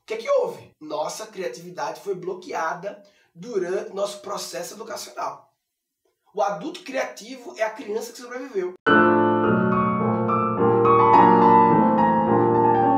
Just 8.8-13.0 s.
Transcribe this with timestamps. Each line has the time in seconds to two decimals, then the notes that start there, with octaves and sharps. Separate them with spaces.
8.86 A2 F3 A3 D4 E6 F#6
9.43 B2 F#3 A3 D#6 F6
9.72 C#6 D#6
10.00 A#2 F3 A3
10.28 D6 E6
10.57 A#2 G3 A#3 D4
10.85 C#6 D#6
10.99 A5 B5
11.13 A#2 F#3 A#3 D4 G#5 A#5
11.42 A5 B5
11.70 E3 A3 C4
11.98 G#5 A#5
12.27 A#2 G3 A#3 D4
12.54 A5
12.64 G#5
12.74 G5 A5
12.83 C#4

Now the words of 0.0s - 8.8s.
O que é que houve? Nossa criatividade foi bloqueada durante nosso processo educacional. O adulto criativo é a criança que sobreviveu.